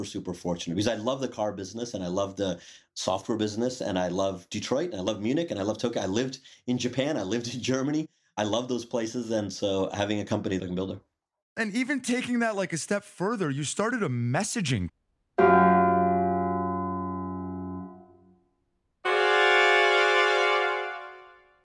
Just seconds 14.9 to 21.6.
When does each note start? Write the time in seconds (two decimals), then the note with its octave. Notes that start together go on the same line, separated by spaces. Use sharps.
15.38 F#2 F4 G4 F5
19.05 F#4 G#4 C5 D5 F5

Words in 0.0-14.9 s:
super fortunate because I love the car business and I love the software business and I love Detroit and I love Munich and I love Tokyo. I lived in Japan. I lived in Germany. I love those places, and so having a company that can build it. And even taking that like a step further, you started a messaging